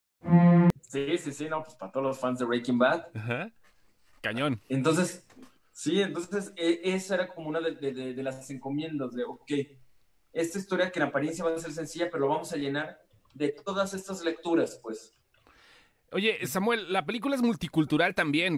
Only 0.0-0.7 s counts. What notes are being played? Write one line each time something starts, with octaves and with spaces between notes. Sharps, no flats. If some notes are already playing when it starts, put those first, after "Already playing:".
F3